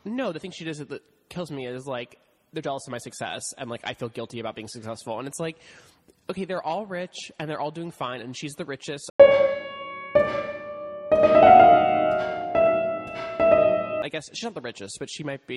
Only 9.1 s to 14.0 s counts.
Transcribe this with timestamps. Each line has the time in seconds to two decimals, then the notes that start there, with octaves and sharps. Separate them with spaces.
9.20 C#5
10.15 D5
11.12 D#5
11.23 D#5
11.35 E5
11.43 F#5
11.47 F5
11.60 F5
12.55 E5
13.40 E5
13.51 D#5